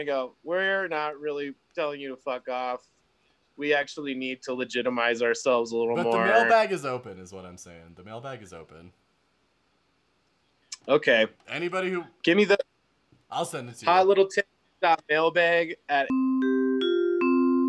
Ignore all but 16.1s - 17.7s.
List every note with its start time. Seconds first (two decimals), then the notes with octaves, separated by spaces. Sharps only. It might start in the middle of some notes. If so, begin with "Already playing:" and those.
Already playing: C4
16.42 G4
16.81 F4
17.21 C4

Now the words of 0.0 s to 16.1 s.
go. We're not really telling you to fuck off. We actually need to legitimize ourselves a little But more. the mailbag is open, is what I'm saying. The mailbag is open. Okay, Anybody who give me the I'll send it to hot you. Hot little tip mailbag at